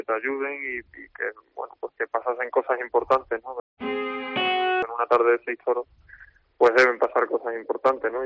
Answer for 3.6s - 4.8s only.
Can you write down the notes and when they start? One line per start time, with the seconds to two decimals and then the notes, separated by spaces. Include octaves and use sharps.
3.80 C4 G#4
4.37 F#4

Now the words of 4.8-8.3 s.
En una tarde de seis toros pues deben pasar cosas importantes, ¿no?